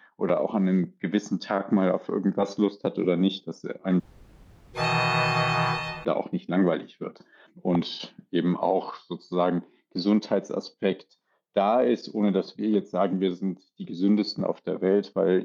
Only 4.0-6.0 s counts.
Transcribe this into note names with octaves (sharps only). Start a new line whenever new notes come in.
B2 D#3 E3 D#5 A5